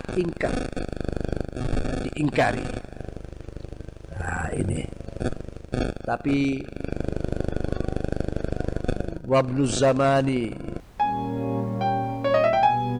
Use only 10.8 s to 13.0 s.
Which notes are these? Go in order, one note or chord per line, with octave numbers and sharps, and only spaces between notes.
A#2 G3 A#3 C#4 G#5
G5
C#5
D#5
E5
G5
B2 G3 B3 G#5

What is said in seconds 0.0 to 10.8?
Ingkar. Ya, diingkari. Nah ini. Tapi wabnu zamani